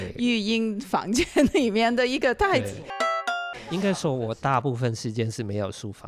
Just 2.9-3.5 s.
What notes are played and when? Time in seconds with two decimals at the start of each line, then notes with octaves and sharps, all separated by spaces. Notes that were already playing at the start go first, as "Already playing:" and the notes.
Already playing: G4 C#5
3.00 E5
3.27 F5